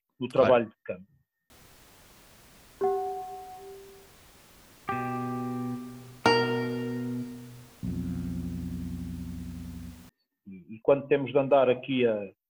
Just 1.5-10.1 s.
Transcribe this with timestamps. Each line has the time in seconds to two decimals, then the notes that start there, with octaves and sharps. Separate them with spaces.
2.81 G4 F#5
4.89 B2 G4
6.26 B2 A#4
7.83 B1 F2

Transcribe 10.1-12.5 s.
E, e, quando temos de andar aqui a,